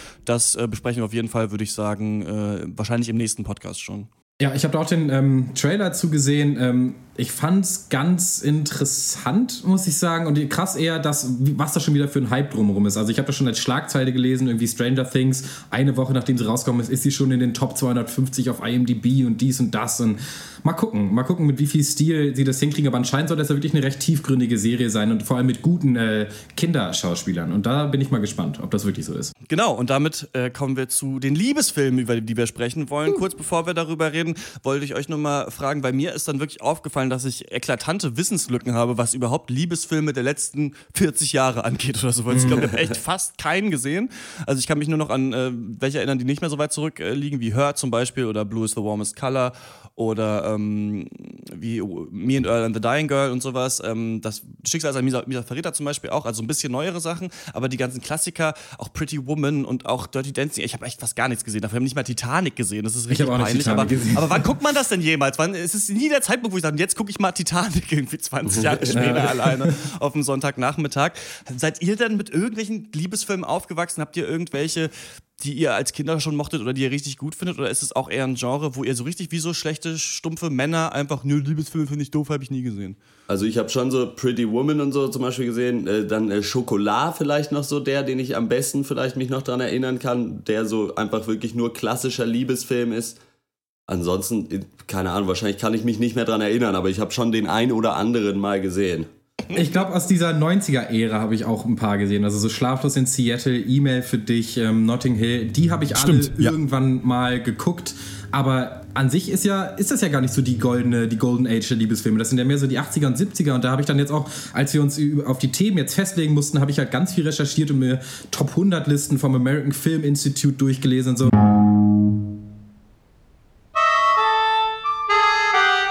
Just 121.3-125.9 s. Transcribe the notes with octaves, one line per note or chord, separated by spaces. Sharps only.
G#2
D#5 E5 C#6
A4
D6
G#4 A4
G4 F#5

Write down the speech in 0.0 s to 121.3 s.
das äh, besprechen wir auf jeden Fall, würde ich sagen, äh, wahrscheinlich im nächsten Podcast schon. Ja, ich habe auch den ähm, Trailer zugesehen. Ähm, ich fand's ganz interessant, muss ich sagen. Und krass eher, dass, was da schon wieder für ein Hype drumherum ist. Also ich habe da schon als Schlagzeile gelesen, irgendwie Stranger Things, eine Woche nachdem sie rauskommen ist, ist sie schon in den Top 250 auf IMDb und dies und das. Und mal gucken, mal gucken, mit wie viel Stil sie das hinkriegen. Aber anscheinend soll das ja wirklich eine recht tiefgründige Serie sein und vor allem mit guten äh, Kinderschauspielern. Und da bin ich mal gespannt, ob das wirklich so ist. Genau, und damit äh, kommen wir zu den Liebesfilmen, über die wir sprechen wollen. Kurz bevor wir darüber reden, wollte ich euch nur mal fragen, bei mir ist dann wirklich aufgefallen, aufgefallen, dass ich eklatante Wissenslücken habe, was überhaupt Liebesfilme der letzten 40 Jahre angeht oder so. Weil ich glaube, ich habe echt fast keinen gesehen. Also ich kann mich nur noch an äh, welche erinnern, die nicht mehr so weit zurückliegen, äh, wie Her zum Beispiel oder Blue is the Warmest Color oder ähm, wie Me and Earl and the Dying Girl und sowas. Ähm, das Schicksal als Misa, Misa Verräter zum Beispiel auch, also ein bisschen neuere Sachen, aber die ganzen Klassiker, auch Pretty Woman und auch Dirty Dancing, ich habe echt fast gar nichts gesehen. Dafür habe ich nicht mal Titanic gesehen. Das ist richtig peinlich. Aber, aber, wann guckt man das denn jemals? Wann, es ist nie der Zeitpunkt, wo ich sage, jetzt gucke ich mal Titanic irgendwie 20 Jahre später alleine auf dem Sonntagnachmittag. Seid ihr denn mit irgendwelchen Liebesfilmen aufgewachsen? Habt ihr irgendwelche die ihr als Kinder schon mochtet oder die ihr richtig gut findet? Oder ist es auch eher ein Genre, wo ihr so richtig wie so schlechte, stumpfe Männer einfach, nö, Liebesfilme finde ich doof, habe ich nie gesehen? Also ich habe schon so Pretty Woman und so zum Beispiel gesehen. Äh, dann äh, Schokolade vielleicht noch so der, den ich am besten vielleicht mich noch dran erinnern kann, der so einfach wirklich nur klassischer Liebesfilm ist. Ansonsten, keine Ahnung, wahrscheinlich kann ich mich nicht mehr dran erinnern, aber ich habe schon den ein oder anderen mal gesehen. Ich glaube, aus dieser 90er-Ära habe ich auch ein paar gesehen. Also so Schlaflos in Seattle, E-Mail für dich, ähm, Notting Hill, die habe ich Stimmt, alle ja. irgendwann mal geguckt. Aber an sich ist ja, ist das ja gar nicht so die goldene, die Golden Age der Liebesfilme. Das sind ja mehr so die 80er und 70er. Und da habe ich dann jetzt auch, als wir uns auf die Themen jetzt festlegen mussten, habe ich halt ganz viel recherchiert und mir Top 100 Listen vom American Film Institute durchgelesen und so.